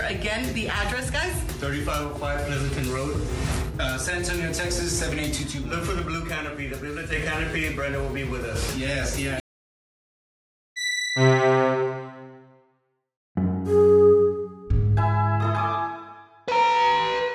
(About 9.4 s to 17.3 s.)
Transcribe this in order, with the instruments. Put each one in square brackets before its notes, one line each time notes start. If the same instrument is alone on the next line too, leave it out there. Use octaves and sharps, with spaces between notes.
[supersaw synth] B6
C3
[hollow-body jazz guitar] F#2
[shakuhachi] G#4
[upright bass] G#2 D3
[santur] E4 E5 G#5
E4 A4 D#6
G#5 D6 D#6
[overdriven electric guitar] B4 A#5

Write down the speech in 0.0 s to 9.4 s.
Again, the address, guys. 3505 Pleasanton Road. uh, San Antonio, Texas, 78221. Look for the blue canopy, the Bibliotech canopy. Brenda will be with us. Yes, yes.